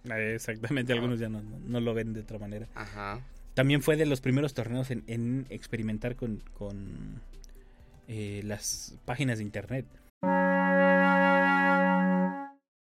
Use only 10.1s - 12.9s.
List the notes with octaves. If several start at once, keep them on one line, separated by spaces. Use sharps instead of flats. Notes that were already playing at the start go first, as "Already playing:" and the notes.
F#3 C#4